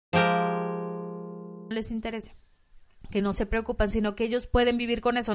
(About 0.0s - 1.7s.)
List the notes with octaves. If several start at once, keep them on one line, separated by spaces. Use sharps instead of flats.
F3 G#3 G4 A#4